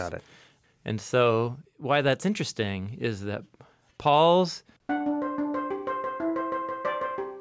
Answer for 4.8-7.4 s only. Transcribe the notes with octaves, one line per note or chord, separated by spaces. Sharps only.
D4 F#5
D4
C5
D4
C5
G4
C5
C5
E4
C5
C5
C5
C5 D5
C5
G4